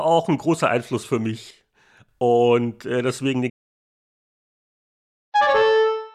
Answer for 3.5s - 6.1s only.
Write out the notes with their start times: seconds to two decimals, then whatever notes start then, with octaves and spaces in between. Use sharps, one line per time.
5.35 G#5
5.41 D5
5.48 C#5
5.54 A4